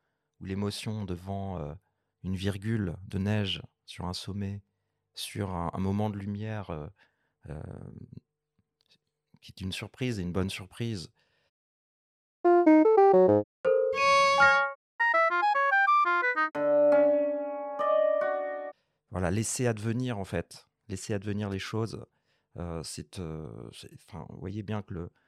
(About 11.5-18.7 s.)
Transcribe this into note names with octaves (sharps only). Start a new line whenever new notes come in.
F4
D#4
A4
G4
F#3
G#2
A4 A#4 C5
C#5 D#7
G#5 F6 A#6
A#5
E5
F4
G#5
C#5
G5
D6
F4
B4
D#4
D3
C#4
D5 D#5
F#4